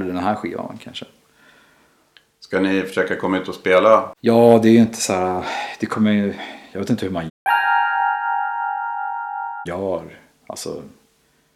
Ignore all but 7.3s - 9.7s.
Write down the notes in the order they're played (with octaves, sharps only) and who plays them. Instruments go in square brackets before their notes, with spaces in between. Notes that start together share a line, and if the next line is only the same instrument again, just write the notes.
[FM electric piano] G5 G#5 A#5 F6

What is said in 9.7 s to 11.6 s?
gör. Alltså.